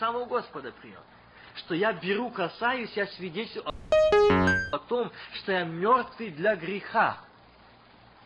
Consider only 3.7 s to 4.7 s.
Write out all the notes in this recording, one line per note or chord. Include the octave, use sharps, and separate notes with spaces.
D#5
G#4
F#2
G6